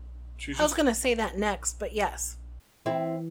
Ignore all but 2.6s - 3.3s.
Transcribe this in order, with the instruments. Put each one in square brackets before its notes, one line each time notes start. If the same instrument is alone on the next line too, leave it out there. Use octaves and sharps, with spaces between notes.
[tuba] E3 [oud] C4 E4